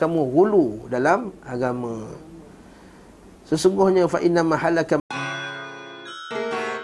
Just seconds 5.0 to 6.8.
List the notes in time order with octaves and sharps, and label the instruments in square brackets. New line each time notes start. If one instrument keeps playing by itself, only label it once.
[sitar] A2 F3 [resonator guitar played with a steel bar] C#3 G#5 [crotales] F#6
[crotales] E6 F6 G#6
[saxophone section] A3 A#4 [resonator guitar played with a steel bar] A#3 G#4
[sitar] G#2 C3 F#4